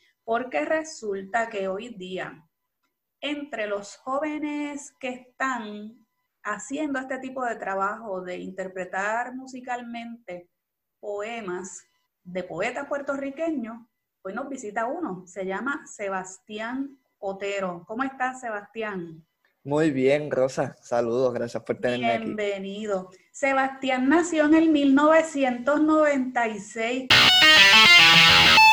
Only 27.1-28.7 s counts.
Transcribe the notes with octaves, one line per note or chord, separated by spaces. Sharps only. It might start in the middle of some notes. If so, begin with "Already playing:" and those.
B1
F#5
D#4
G3
A3
F4
E3
E3
E2
D#2
A5